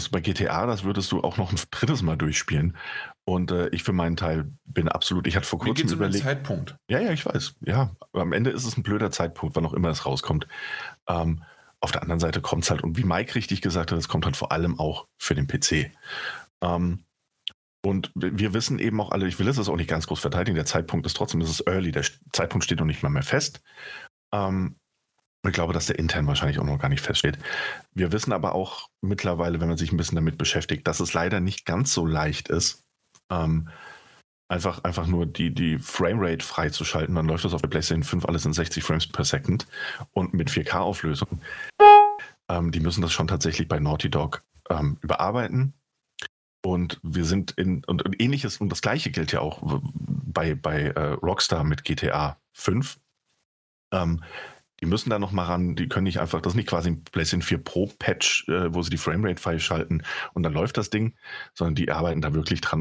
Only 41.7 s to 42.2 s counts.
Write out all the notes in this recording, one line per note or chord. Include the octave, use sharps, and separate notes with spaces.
G#4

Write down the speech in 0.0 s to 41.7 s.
dass bei GTA, das würdest du auch noch ein drittes Mal durchspielen. Und äh, ich für meinen Teil bin absolut, ich hatte vor kurzem Mir überlegt. Um Zeitpunkt. Ja, ja, ich weiß. Ja, am Ende ist es ein blöder Zeitpunkt, wann auch immer es rauskommt. Ähm, auf der anderen Seite kommt es halt, und wie Mike richtig gesagt hat, es kommt halt vor allem auch für den PC. Ähm, und wir wissen eben auch alle, ich will es auch nicht ganz groß verteidigen, der Zeitpunkt ist trotzdem, es ist early, der Zeitpunkt steht noch nicht mal mehr fest. Ähm, ich glaube, dass der intern wahrscheinlich auch noch gar nicht feststeht. Wir wissen aber auch mittlerweile, wenn man sich ein bisschen damit beschäftigt, dass es leider nicht ganz so leicht ist, ähm, einfach, einfach nur die, die Framerate freizuschalten. Dann läuft das auf der PlayStation 5 alles in 60 Frames per Second und mit 4K-Auflösung.